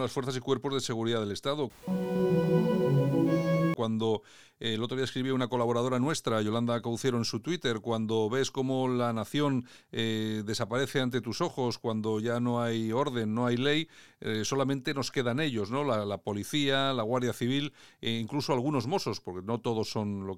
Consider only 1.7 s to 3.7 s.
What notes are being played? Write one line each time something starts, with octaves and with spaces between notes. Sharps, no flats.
F#3 B4
F#3
E3
F#3
A3
F#3
C#3
C#3
E3
E3 C#5
E3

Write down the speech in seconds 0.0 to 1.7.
las fuerzas y cuerpos de seguridad del Estado.